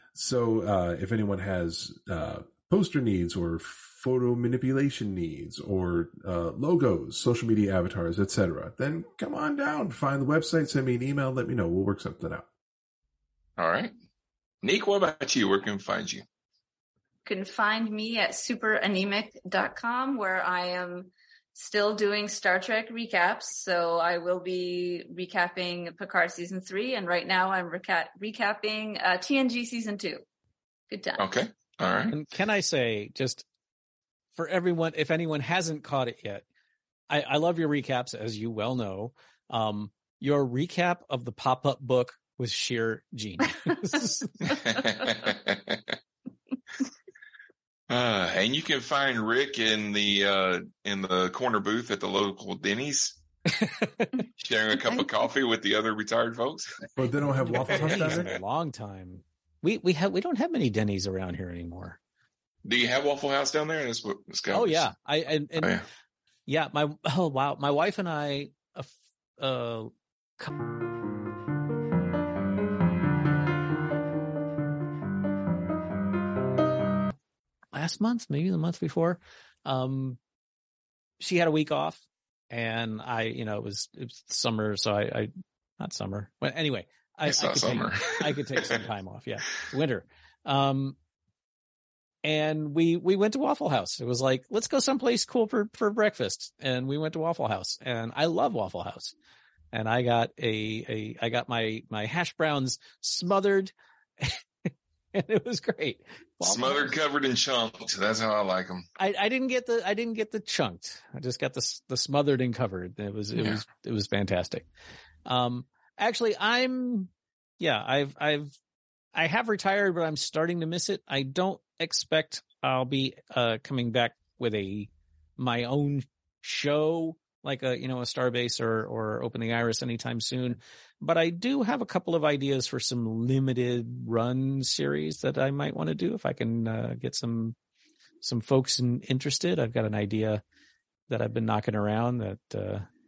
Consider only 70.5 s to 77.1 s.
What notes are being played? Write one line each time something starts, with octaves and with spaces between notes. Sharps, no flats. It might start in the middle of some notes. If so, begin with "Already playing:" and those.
Already playing: D3 F4
A#2
F4
G#2
F4
D3
A#3
F2
D4
G2
G#3
F2
D3
D3
F4
D#3
D4
D#3
D4
D3
F4
G2
D4
F2
D#4
G2
F4
C3
D#4
G2